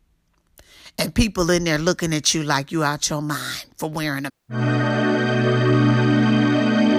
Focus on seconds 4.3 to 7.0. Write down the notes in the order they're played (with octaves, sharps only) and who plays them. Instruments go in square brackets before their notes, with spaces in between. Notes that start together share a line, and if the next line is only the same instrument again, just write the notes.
[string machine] B2 A3 D4 F#4 D#5 G6